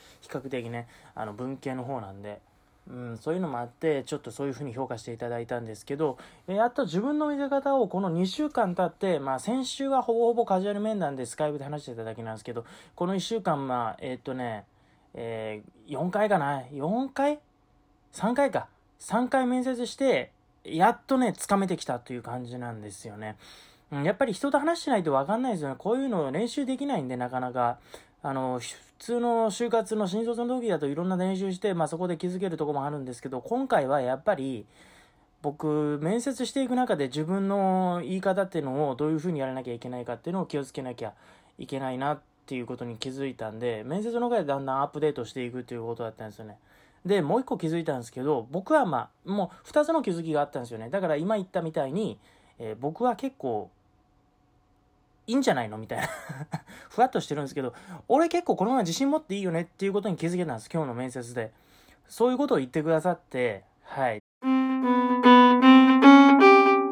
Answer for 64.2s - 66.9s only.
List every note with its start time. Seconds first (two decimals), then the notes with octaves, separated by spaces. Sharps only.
64.44 C4
64.84 B3
65.24 B3
65.62 C4
66.02 C#4
66.41 G4